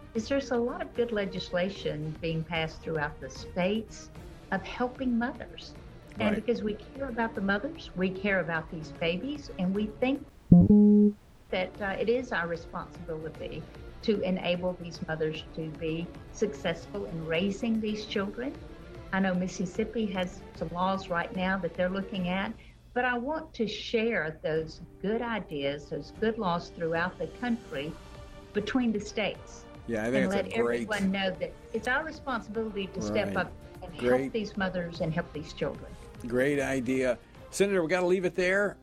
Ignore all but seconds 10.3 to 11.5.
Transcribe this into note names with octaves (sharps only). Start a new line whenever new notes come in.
F3
G2
G#3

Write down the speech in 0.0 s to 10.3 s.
is there's a lot of good legislation being passed throughout the states of helping mothers. Right. And because we care about the mothers, we care about these babies, and we think